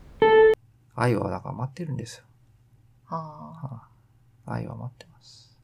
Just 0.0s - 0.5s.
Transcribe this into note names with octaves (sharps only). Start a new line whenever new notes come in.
A4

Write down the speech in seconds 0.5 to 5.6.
愛はだから待ってるんですよ。あ愛は待ってます。